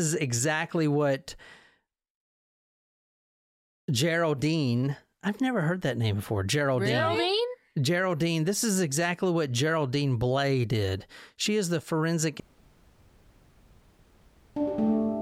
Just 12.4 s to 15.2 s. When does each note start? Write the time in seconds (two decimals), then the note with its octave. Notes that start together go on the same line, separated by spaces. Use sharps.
14.56 D4
14.67 G4
14.78 A3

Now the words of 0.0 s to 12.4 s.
is exactly what Geraldine I've never heard that name before. Geraldine. Geraldine? Geraldine, this is exactly what Geraldine Blay did. She is the forensic